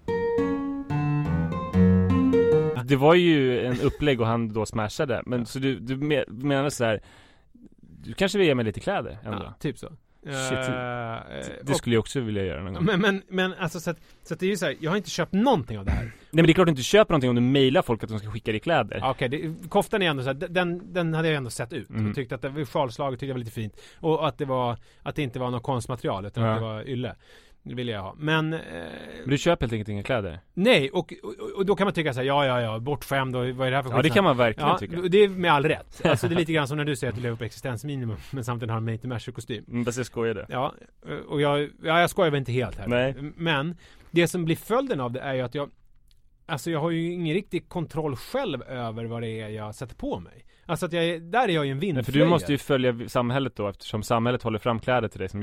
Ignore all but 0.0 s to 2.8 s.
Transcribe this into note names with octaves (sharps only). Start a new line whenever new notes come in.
A#4
C#4
D3
E2
C5
F#2
C4
A#4
D#3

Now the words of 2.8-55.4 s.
Uh, det var ju en upplägg och han då smashade. Men så du, du menar så här Du kanske vill ge mig lite kläder ändå? Ja, typ så. Shit, uh, det skulle jag också vilja göra någon gång. Men, men, men alltså så att, så att det är ju så här, jag har inte köpt någonting av det här. Nej men det är klart du inte köper någonting om du mejlar folk att de ska skicka dig kläder. Okej, okay, koftan är ändå så här, den, den hade jag ändå sett ut. Mm. Och tyckte att det var sjalslaget tyckte jag var lite fint. Och att det var, att det inte var något konstmaterial utan ja. att det var ylle. Det vill jag ha. Men... Eh, men du köper helt enkelt inga kläder? Nej, och, och, och, då kan man tycka så här, ja, ja, ja, bortskämd och vad är det här för skit? Ja, det kan man verkligen ja, tycka. det är med all rätt. Alltså det är lite grann som när du säger att du lever på existensminimum, men samtidigt har en Mate Mercer-kostym. Mm, fast jag skojade. Ja, och jag, ja, jag skojar väl inte helt här. Nej. Men, det som blir följden av det är ju att jag Alltså jag har ju ingen riktig kontroll själv över vad det är jag sätter på mig. Alltså att jag, där är jag ju en vindflöjel. För du måste ju följa samhället då eftersom samhället håller fram kläder till dig som